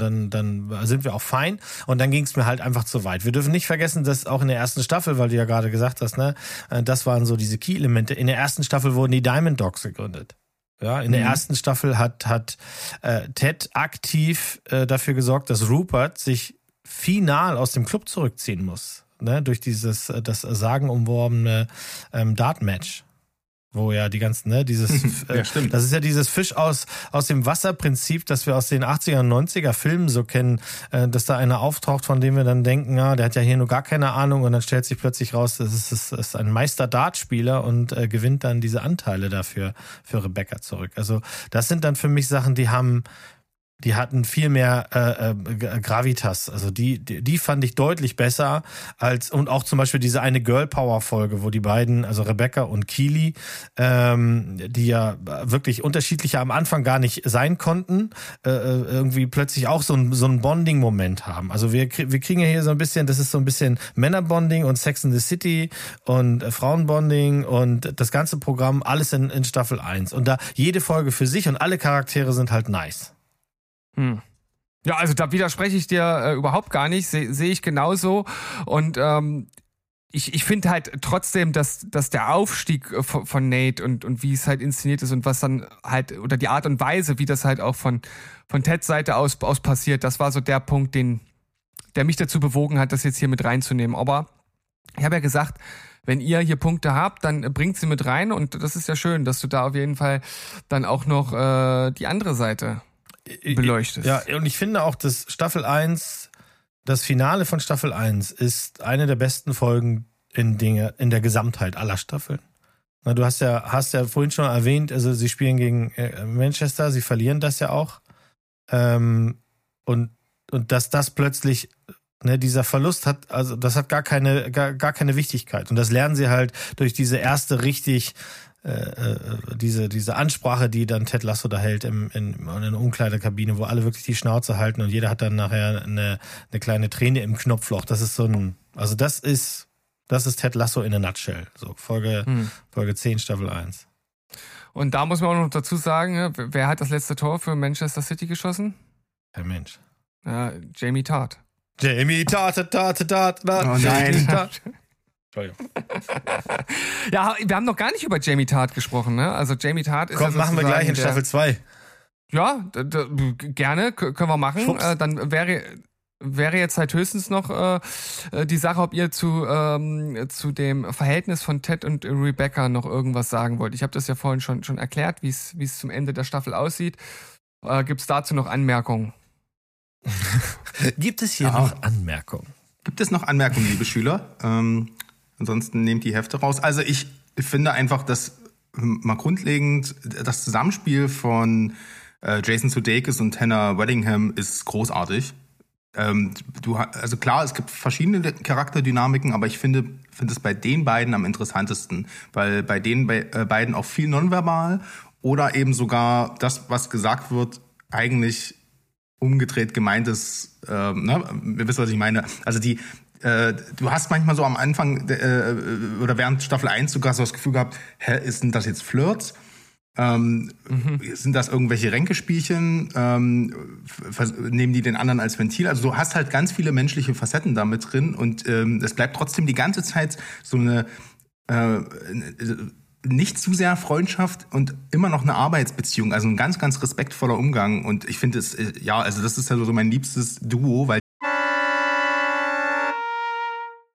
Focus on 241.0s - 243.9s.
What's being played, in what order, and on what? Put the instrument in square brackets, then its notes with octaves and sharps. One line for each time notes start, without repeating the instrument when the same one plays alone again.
[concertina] C#4 D4 A5 [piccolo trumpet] B5
[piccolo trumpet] A#4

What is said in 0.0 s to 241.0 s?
dann, dann sind wir auch fein und dann ging es mir halt einfach zu weit. Wir dürfen nicht vergessen, dass auch in der ersten Staffel, weil du ja gerade gesagt hast, ne, äh, das waren so diese Key-Elemente. In der ersten Staffel wurden die Diamond Dogs gegründet. Ja, in der mhm. ersten Staffel hat, hat äh, Ted aktiv äh, dafür gesorgt, dass Rupert sich final aus dem Club zurückziehen muss ne, durch dieses äh, das sagenumworbene ähm, Dart-Match. Wo ja die ganzen, ne, dieses, äh, Ja, stimmt. das ist ja dieses Fisch aus, aus dem Wasserprinzip, das wir aus den 80er und 90er Filmen so kennen, äh, dass da einer auftaucht, von dem wir dann denken, ja, der hat ja hier nur gar keine Ahnung und dann stellt sich plötzlich raus, das ist, das ist ein Meister-Dartspieler und äh, gewinnt dann diese Anteile dafür für Rebecca zurück. Also das sind dann für mich Sachen, die haben, die hatten viel mehr äh, äh, Gravitas. Also die, die, die fand ich deutlich besser als und auch zum Beispiel diese eine Girl Power Folge, wo die beiden, also Rebecca und Keely, ähm, die ja wirklich unterschiedlicher am Anfang gar nicht sein konnten, äh, äh, irgendwie plötzlich auch so ein, so ein Bonding-Moment haben. Also wir, wir kriegen ja hier so ein bisschen, das ist so ein bisschen Männerbonding und Sex in the City und äh, Frauenbonding und das ganze Programm, alles in, in Staffel 1. Und da jede Folge für sich und alle Charaktere sind halt nice. Hm. Ja, also da widerspreche ich dir äh, überhaupt gar nicht, sehe seh ich genauso. Und ähm, ich, ich finde halt trotzdem, dass, dass der Aufstieg äh, von, von Nate und, und wie es halt inszeniert ist und was dann halt, oder die Art und Weise, wie das halt auch von, von Teds Seite aus, aus passiert, das war so der Punkt, den, der mich dazu bewogen hat, das jetzt hier mit reinzunehmen. Aber ich habe ja gesagt, wenn ihr hier Punkte habt, dann bringt sie mit rein und das ist ja schön, dass du da auf jeden Fall dann auch noch äh, die andere Seite beleuchtest. Ja, und ich finde auch, dass Staffel 1, das Finale von Staffel 1 ist eine der besten Folgen in, Dinge, in der Gesamtheit aller Staffeln. Na, du hast ja, hast ja vorhin schon erwähnt, also sie spielen gegen äh, Manchester, sie verlieren das ja auch. Ähm, und, und dass das plötzlich, ne, dieser Verlust hat, also das hat gar keine, gar, gar keine Wichtigkeit. Und das lernen sie halt durch diese erste richtig äh, äh, diese, diese Ansprache, die dann Ted Lasso da hält im, in, in der Umkleidekabine, wo alle wirklich die Schnauze halten und jeder hat dann nachher eine, eine kleine Träne im Knopfloch. Das ist so ein, also das ist, das ist Ted Lasso in a nutshell. So, Folge, Hm. Folge 10, Staffel 1. Und da muss man auch noch dazu sagen, ja, wer hat das letzte Tor für Manchester City geschossen? Kein Mensch. Ja, Jamie Tart. Jamie Tart, Tart, Tart, Tart, Oh nein. Tart. Ja, wir haben noch gar nicht über Jamie Tart gesprochen, ne? Also Jamie Tart ist Komm, ja machen wir gleich in Staffel der- 2. Ja, gerne, können wir machen. Äh, dann wäre wäre jetzt halt höchstens noch äh, äh, die Sache, ob ihr zu ähm, zu dem Verhältnis von Ted und Rebecca noch irgendwas sagen wollt. Ich habe das ja vorhin schon schon erklärt, wie es wie es zum Ende der Staffel aussieht. Äh, Gibt es dazu noch Anmerkungen? Gibt es hier Ja. noch Anmerkungen? Gibt es noch Anmerkungen, liebe Schüler? Ähm, ansonsten nehmt die Hefte raus. Also ich finde einfach, dass mal grundlegend das Zusammenspiel von äh, Jason Sudeikis und Hannah Weddingham ist großartig. Ähm, du, also klar, es gibt verschiedene Charakterdynamiken, aber ich finde, finde es bei den beiden am interessantesten, weil bei den bei, äh, beiden auch viel nonverbal oder eben sogar das, was gesagt wird, eigentlich umgedreht gemeint ist, ähm, ne? ihr wisst, was ich meine. Also die, äh, du hast manchmal so am Anfang äh, oder während Staffel 1 sogar so das Gefühl gehabt, hä, ist denn das jetzt Flirts? Ähm, Sind das irgendwelche Ränkespielchen? Ähm, nehmen die den anderen als Ventil? Also du hast halt ganz viele menschliche Facetten da mit drin und ähm, es bleibt trotzdem die ganze Zeit so eine äh, nicht zu sehr Freundschaft und immer noch eine Arbeitsbeziehung, also ein ganz, ganz respektvoller Umgang. Und ich finde es, äh, ja, also das ist ja so mein liebstes Duo, weil